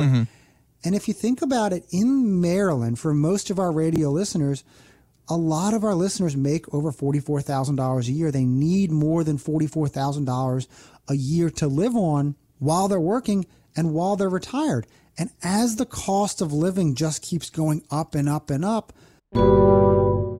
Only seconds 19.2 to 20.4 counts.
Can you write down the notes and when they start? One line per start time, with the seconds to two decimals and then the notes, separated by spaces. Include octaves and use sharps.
19.35 G1 A#2 G3 F#4 B4 B5